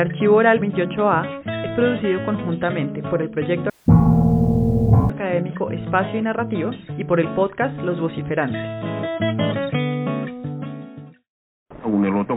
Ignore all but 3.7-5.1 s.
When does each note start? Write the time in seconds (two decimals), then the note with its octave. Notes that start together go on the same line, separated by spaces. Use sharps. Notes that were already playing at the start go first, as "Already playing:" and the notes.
3.88 E1 A2 E3 A#3
4.92 B1 F2 G3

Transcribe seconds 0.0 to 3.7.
Archivo Oral 28A es producido conjuntamente por el proyecto